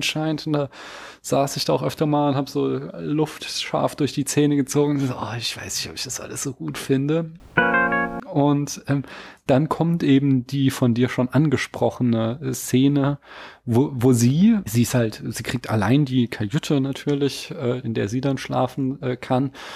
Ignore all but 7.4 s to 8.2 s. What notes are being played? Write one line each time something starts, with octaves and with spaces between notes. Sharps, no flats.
F3 A#3 C#4 B4
C5
C#5